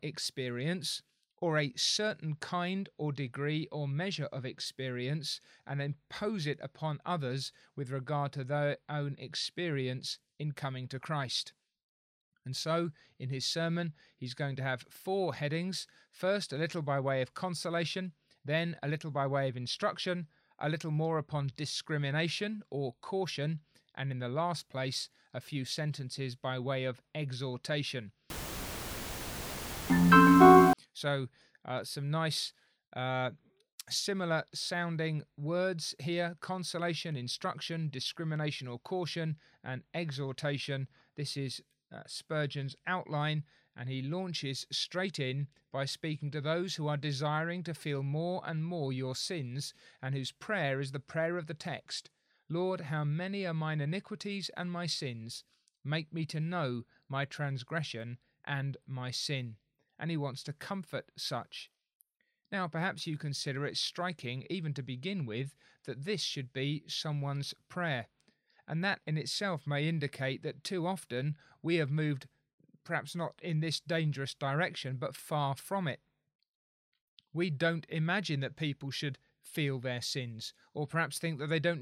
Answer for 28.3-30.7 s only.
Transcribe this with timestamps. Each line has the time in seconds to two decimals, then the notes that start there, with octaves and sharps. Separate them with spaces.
29.90 F2 C4 A6
30.12 C#4 A4 C6 E6 G6
30.27 C#4
30.40 C4 F#4 E5
30.58 C4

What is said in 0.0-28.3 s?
experience or a certain kind or degree or measure of experience and impose it upon others with regard to their own experience in coming to Christ. And so, in his sermon, he's going to have four headings. First, a little by way of consolation, then, a little by way of instruction, a little more upon discrimination or caution, and in the last place, a few sentences by way of exhortation.